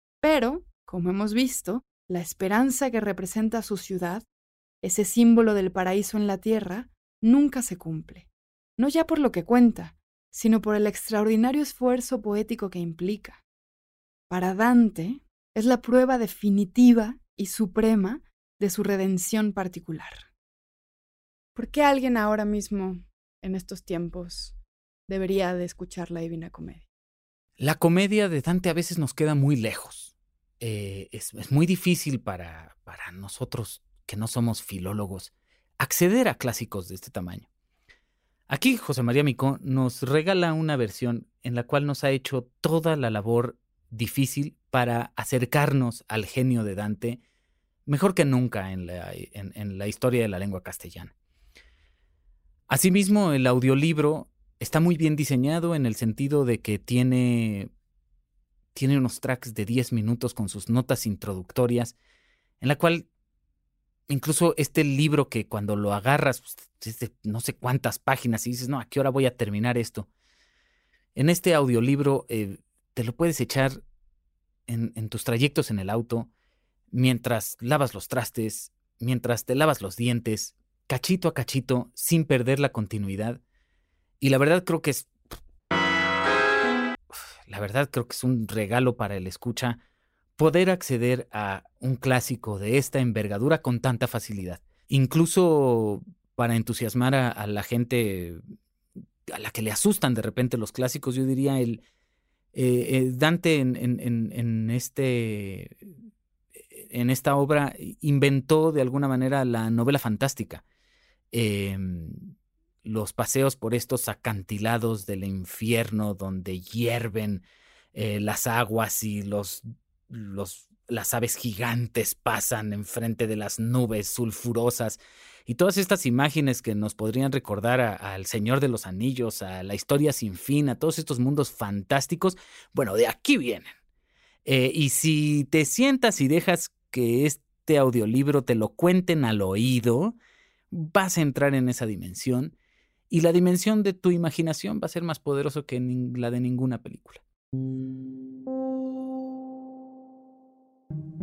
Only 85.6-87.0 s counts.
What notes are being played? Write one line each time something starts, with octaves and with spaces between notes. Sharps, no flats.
F#2 E3 E5 B5
C#4 D#4 G4 G#4 C5
B3 E4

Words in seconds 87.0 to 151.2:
la verdad creo que es un regalo para el escucha poder acceder a un clásico de esta envergadura con tanta facilidad incluso para entusiasmar a, la gente a la que le asustan de repente los clásicos, yo diría el eh, eh, Dante en, este en esta obra inventó de alguna manera la novela fantástica. Em, los paseos por estos acantilados del infierno donde hierven eh, las aguas y los, los las aves gigantes pasan enfrente de las nubes sulfurosas y todas estas imágenes que nos podrían recordar al Señor de los Anillos, a la historia sin fin, a todos estos mundos fantásticos, bueno, de aquí vienen. Eh, y si te sientas y dejas que este audiolibro te lo cuenten al oído, vas a entrar en esa dimensión y la dimensión de tu imaginación va a ser más poderoso que la de ninguna película.